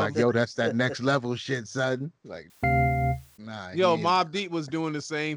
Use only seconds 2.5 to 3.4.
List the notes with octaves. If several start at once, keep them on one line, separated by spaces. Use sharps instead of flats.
D2 C3 F5 C7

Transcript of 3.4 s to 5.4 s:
nah. Yo, Mobb Deep was doing the same